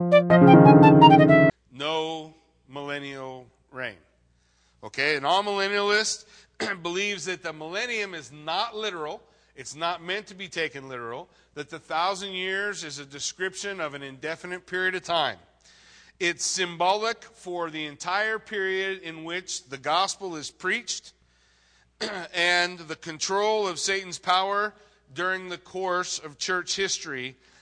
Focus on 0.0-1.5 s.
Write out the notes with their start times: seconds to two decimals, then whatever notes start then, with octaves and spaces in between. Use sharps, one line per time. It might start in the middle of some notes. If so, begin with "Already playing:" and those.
Already playing: F3
0.12 D5
0.30 F3 D#5
0.41 C#3
0.47 G5
0.53 D#3
0.65 D3 G#5
0.83 A5
1.01 A#5
1.10 G5
1.18 D#5
1.28 E5